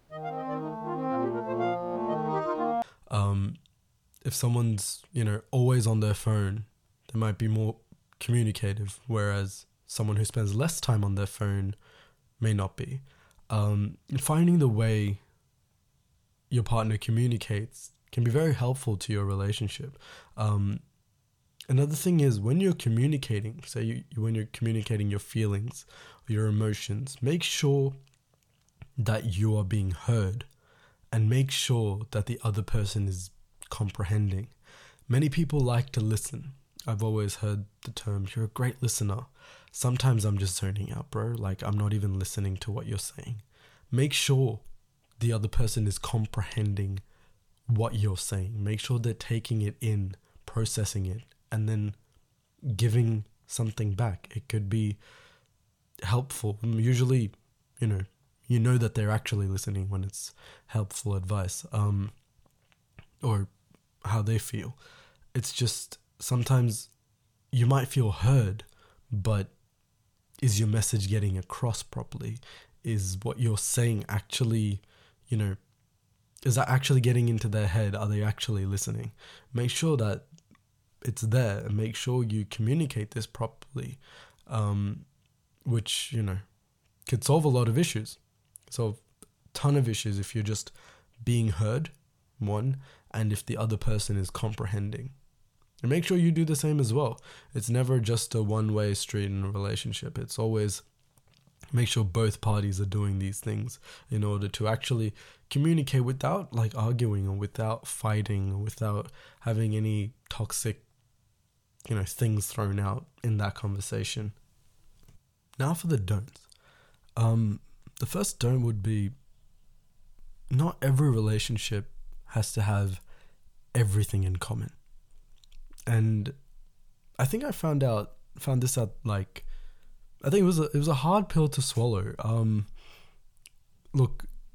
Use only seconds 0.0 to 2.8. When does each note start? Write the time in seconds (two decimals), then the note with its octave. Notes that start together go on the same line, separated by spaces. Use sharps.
0.11 D#3 D#5
0.24 F5
0.28 C4
0.36 D#5
0.44 D#3 D5
0.60 A3 D#4
0.77 D#3
0.86 F4
0.94 C4
1.10 A#2 F4
1.23 G4
1.26 A3
1.34 A#4
1.43 A#2 C5
1.59 F3 F5
1.76 A#2
1.92 A3
2.08 D#3 D#5
2.25 D#4
2.33 G4
2.41 D#3 F4
2.58 A#3 F4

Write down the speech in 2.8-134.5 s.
Um, if someone's you know always on their phone, they might be more communicative, whereas someone who spends less time on their phone may not be. Um, finding the way your partner communicates can be very helpful to your relationship. Um, another thing is when you're communicating, say you, when you're communicating your feelings or your emotions, make sure that you are being heard and make sure that the other person is comprehending. Many people like to listen. I've always heard the term, you're a great listener. Sometimes I'm just zoning out, bro. Like, I'm not even listening to what you're saying. Make sure the other person is comprehending what you're saying. Make sure they're taking it in, processing it, and then giving something back. It could be helpful. Usually, you know, you know that they're actually listening when it's helpful advice um, or how they feel. It's just sometimes you might feel heard, but is your message getting across properly? Is what you're saying actually, you know, is that actually getting into their head? Are they actually listening? Make sure that it's there and make sure you communicate this properly, um, which, you know, could solve a lot of issues solve a ton of issues if you're just being heard, one, and if the other person is comprehending. And make sure you do the same as well. It's never just a one way street in a relationship. It's always make sure both parties are doing these things in order to actually communicate without like arguing or without fighting or without having any toxic you know things thrown out in that conversation. Now for the don'ts. Um the first don't would be not every relationship has to have everything in common. And I think I found out found this out like I think it was a it was a hard pill to swallow. Um look,